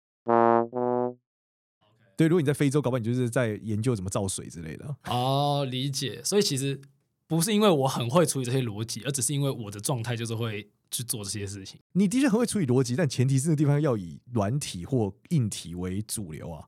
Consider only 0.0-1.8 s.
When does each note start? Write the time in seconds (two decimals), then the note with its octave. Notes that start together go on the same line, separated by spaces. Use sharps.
0.28 A#2
0.74 B2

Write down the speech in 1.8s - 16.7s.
对，如果你在非洲，搞不好你就是在研究怎么造水之类的。哦，理解。所以其实不是因为我很会处理这些逻辑，而只是因为我的状态就是会。去做这些事情，你的确很会处理逻辑，但前提是那地方要以软体或硬体为主流啊。